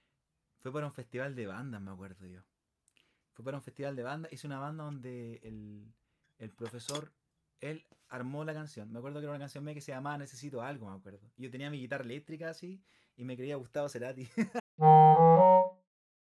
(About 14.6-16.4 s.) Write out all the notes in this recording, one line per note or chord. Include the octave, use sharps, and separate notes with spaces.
D#3
E3
F#3